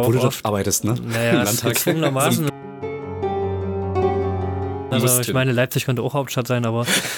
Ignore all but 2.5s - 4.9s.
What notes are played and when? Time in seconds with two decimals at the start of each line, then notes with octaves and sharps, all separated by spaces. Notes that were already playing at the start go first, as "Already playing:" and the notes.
Already playing: C#3
2.62 G3
2.81 C#3 A4
3.02 F#2
3.22 G3 G4
3.42 F#2
3.61 G3
3.82 F#2
3.95 F#4
4.02 C#4 G4
4.22 F#2
4.41 C#3
4.62 C#3